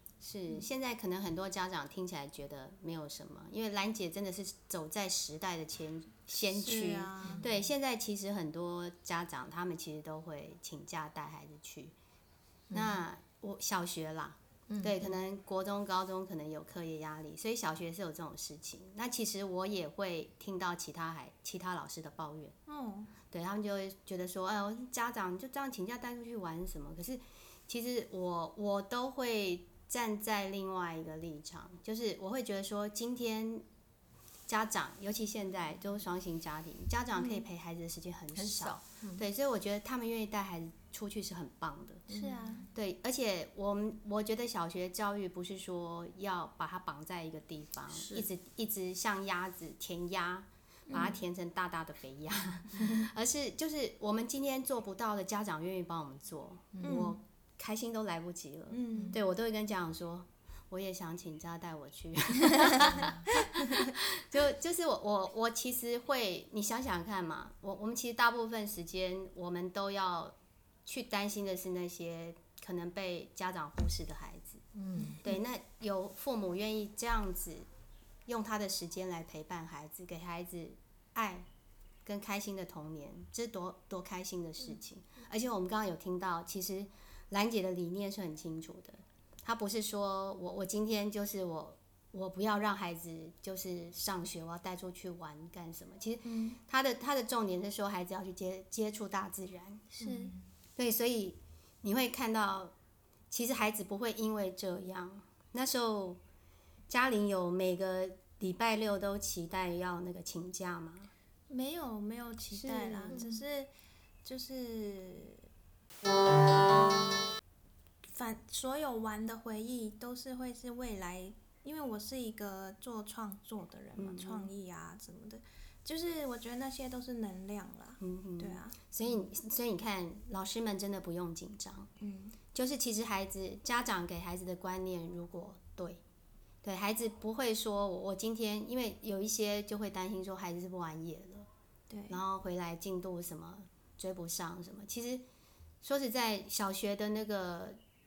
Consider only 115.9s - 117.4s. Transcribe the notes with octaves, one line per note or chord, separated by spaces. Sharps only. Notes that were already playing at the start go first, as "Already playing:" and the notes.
G3 A4
D3
D4
A3
A4
A4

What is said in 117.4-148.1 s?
反所有玩的回忆都是会是未来，因为我是一个做创作的人嘛，嗯创意啊什么的，就是我觉得那些都是能量啦，嗯嗯。对啊，所以所以你看，老师们真的不用紧张。嗯，就是其实孩子家长给孩子的观念，如果对，对孩子不会说我我今天，因为有一些就会担心说孩子是不玩野了。对，然后回来进度什么追不上什么，其实说实在，小学的那个